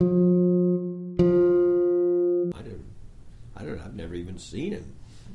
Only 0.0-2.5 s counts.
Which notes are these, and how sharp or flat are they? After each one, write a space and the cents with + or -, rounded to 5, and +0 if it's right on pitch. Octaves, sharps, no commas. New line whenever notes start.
F3 +40
F3 +15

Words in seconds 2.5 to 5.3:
I don't I don't I've never even seen him.